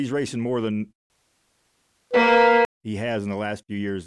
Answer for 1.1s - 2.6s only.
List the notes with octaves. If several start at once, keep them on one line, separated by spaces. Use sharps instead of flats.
A#3 B4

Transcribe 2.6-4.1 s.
he has in the last few years.